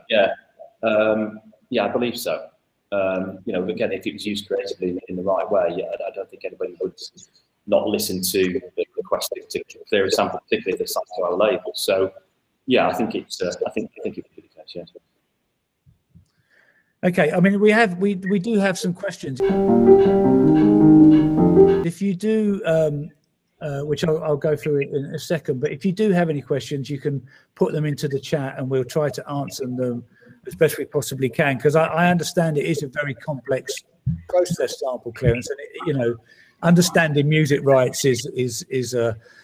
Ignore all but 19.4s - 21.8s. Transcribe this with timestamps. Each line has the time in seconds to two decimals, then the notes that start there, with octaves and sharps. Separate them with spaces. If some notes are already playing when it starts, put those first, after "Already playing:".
Already playing: G4
19.49 G3
19.68 A#2
19.86 G4
20.05 G3
20.24 C3
20.43 D#3
20.62 G#3
20.80 D#3
21.00 D4
21.18 D#3
21.37 F2
21.56 G4